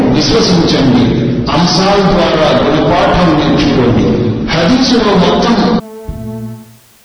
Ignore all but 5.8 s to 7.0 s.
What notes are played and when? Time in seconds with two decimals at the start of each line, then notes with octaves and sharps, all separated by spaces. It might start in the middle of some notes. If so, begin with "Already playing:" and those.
Already playing: A3
6.08 A#2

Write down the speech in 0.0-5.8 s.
విశ్వసించండి అంశాల ద్వారా గుణపాఠం నేర్చుకోండి హదీసులో మొత్తం